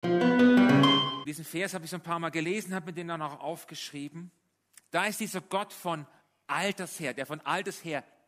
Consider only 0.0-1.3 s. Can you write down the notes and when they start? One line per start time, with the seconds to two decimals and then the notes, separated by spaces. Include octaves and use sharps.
0.04 F3
0.21 B3
0.39 B3
0.57 G3
0.69 C#3
0.83 C6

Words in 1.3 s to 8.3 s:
diesen Vers habe ich so ein paar Mal gelesen, habe mir den dann auch aufgeschrieben. Da ist dieser Gott von Alters her, der von Alters her